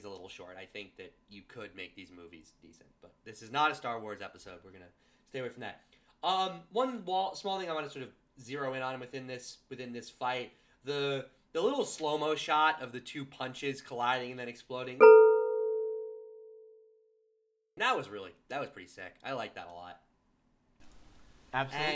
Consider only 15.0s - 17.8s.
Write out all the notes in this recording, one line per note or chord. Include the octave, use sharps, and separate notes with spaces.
A4 B4 A#5